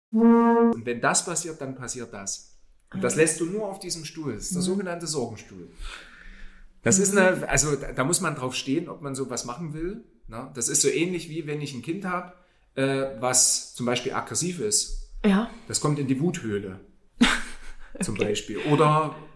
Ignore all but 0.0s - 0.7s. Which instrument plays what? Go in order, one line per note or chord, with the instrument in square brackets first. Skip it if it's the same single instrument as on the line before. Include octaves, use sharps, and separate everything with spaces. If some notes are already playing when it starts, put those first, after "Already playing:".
[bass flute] A3
A#3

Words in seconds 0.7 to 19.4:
Und wenn das passiert, dann passiert das. Und das lässt du nur auf diesem Stuhl. Das ist der sogenannte Sorgenstuhl. Das ist eine, also da muss man drauf stehen, ob man sowas machen will. Ne? Das ist so ähnlich wie wenn ich ein Kind habe, äh, was zum Beispiel aggressiv ist. ja. Das kommt in die Wuthöhle. Zum Beispiel. Oder